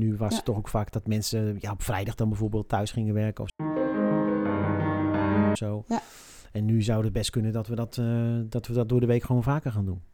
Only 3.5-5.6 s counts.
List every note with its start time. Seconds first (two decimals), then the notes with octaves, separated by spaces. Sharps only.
3.59 D#3
3.76 C4
3.94 G#3
4.11 D#3
4.28 B3
4.45 G2
4.63 D#3
4.80 D#3
4.97 D#3
5.14 G2
5.31 G#3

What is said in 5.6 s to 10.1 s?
zo. Ja. En nu zou het best kunnen dat we dat, dat we dat door de week gewoon vaker gaan doen.